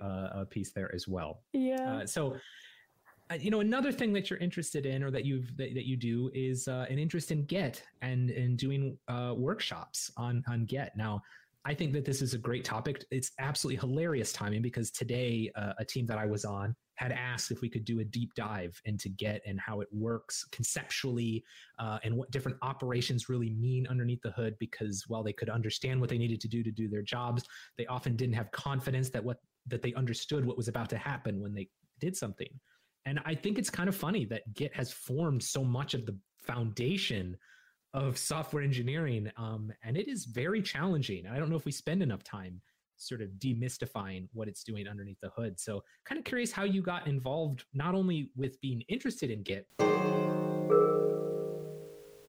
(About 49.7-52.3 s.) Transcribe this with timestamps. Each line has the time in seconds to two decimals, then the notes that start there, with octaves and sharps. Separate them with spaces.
49.79 D#3 F#3 G#4 C5
50.70 G#4 A#4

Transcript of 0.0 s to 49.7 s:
uh, piece there as well. Yeah. Uh, so, uh, you know, another thing that you're interested in, or that you've that, that you do, is uh, an interest in Git and in doing uh, workshops on on Git. Now, I think that this is a great topic. It's absolutely hilarious timing because today uh, a team that I was on had asked if we could do a deep dive into Git and how it works conceptually uh, and what different operations really mean underneath the hood. Because while they could understand what they needed to do to do their jobs, they often didn't have confidence that what that they understood what was about to happen when they did something. And I think it's kind of funny that Git has formed so much of the foundation of software engineering, um, and it is very challenging. I don't know if we spend enough time sort of demystifying what it's doing underneath the hood. So, kind of curious how you got involved, not only with being interested in Git,